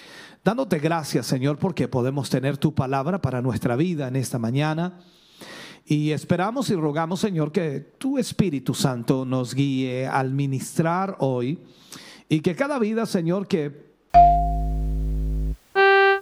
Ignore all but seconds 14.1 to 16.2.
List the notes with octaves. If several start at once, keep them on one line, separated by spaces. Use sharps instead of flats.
G#1 F5
G4